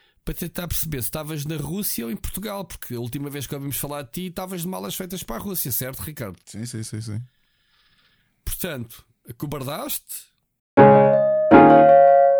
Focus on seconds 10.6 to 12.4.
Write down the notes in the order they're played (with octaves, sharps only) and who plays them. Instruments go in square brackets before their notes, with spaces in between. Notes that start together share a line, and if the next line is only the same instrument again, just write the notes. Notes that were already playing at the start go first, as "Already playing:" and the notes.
[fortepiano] C#3 G#3 C#4 [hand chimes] C#5
[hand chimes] D#5
D#5
[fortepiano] D#3 A#3 C#4 F4 G#4 [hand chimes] C#5 F5
[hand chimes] C#5 F5
C#5 F5
C#5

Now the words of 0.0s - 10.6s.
para tentar perceber se estavas na Rússia ou em Portugal, porque a última vez que ouvimos falar de ti estavas de malas feitas para a Rússia, certo, Ricardo? Sim, sim, sim, sim. Portanto, acobardaste,